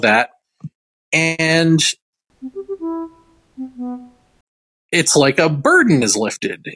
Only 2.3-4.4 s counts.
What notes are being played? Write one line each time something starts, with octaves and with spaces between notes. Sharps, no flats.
C4
G4
G4
E4
C4
B3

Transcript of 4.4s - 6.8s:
it's like a burden is lifted.